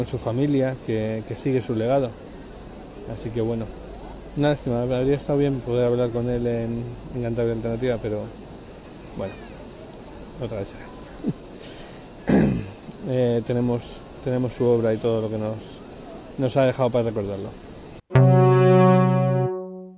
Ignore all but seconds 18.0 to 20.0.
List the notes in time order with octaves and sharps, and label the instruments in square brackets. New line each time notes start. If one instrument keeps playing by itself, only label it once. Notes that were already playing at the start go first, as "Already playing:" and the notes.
[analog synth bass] C3 [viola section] F#3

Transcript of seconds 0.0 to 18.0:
su familia que, sigue su legado. Así que bueno, una lástima, habría estado bien poder hablar con él en, en Cantabria Alternativa, pero bueno, otra vez eh, tenemos tenemos su obra y todo lo que nos, nos ha dejado para recordarlo.